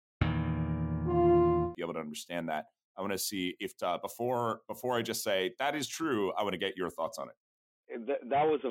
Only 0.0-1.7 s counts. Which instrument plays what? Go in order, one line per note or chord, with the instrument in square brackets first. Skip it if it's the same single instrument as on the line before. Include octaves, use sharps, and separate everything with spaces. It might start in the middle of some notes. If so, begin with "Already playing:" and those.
[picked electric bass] E2 A#2 D#3
[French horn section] F4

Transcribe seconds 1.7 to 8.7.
be able to understand that. I want to see if uh, before before I just say that is true, I want to get your thoughts on it. That, that was a